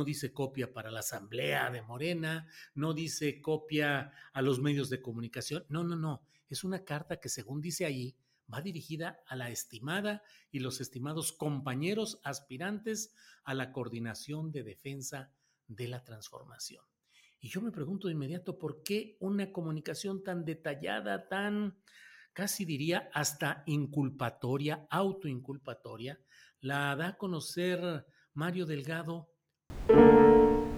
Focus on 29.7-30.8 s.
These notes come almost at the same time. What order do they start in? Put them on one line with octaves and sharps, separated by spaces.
A3 D3 A#3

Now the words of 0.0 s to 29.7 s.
dice copia para la Asamblea de Morena, no dice copia a los medios de comunicación. No, no, no. Es una carta que, según dice ahí, va dirigida a la estimada y los estimados compañeros aspirantes a la coordinación de defensa de la transformación. Y yo me pregunto de inmediato por qué una comunicación tan detallada, tan casi diría hasta inculpatoria, autoinculpatoria, la da a conocer Mario Delgado